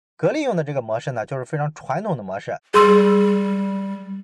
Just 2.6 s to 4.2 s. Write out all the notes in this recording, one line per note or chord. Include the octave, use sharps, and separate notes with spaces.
G3 G#4 C6 E6